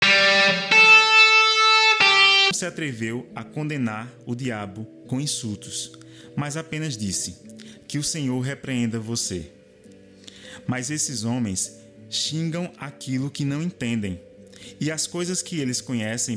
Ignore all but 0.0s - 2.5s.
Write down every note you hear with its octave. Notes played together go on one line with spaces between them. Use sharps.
G3
A4
G4